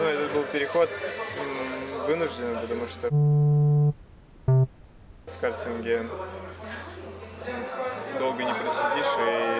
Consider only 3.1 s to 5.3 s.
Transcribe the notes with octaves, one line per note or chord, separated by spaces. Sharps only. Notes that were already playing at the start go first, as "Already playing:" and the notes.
Already playing: D3
C3